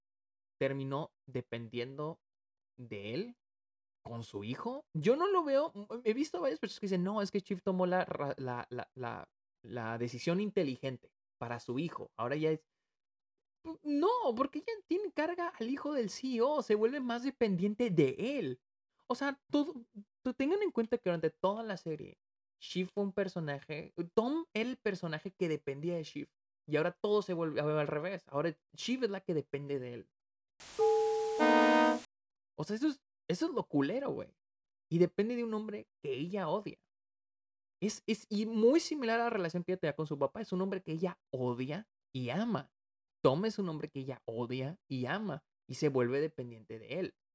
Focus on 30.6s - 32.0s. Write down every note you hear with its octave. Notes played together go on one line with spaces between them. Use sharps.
A4 G#5
A#3 B3 D#4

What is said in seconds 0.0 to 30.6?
Terminó dependiendo de él con su hijo. Yo no lo veo. He visto varias personas que dicen, no, es que Chief tomó la, la, la, la, decisión inteligente para su hijo. Ahora ya es. No, porque ella tiene carga al hijo del CEO, se vuelve más dependiente de él. O sea, todo, tengan en cuenta que durante toda la serie, Shiv fue un personaje, Tom era el personaje que dependía de Shiv. Y ahora todo se vuelve al revés. Ahora Shiv es la que depende de él.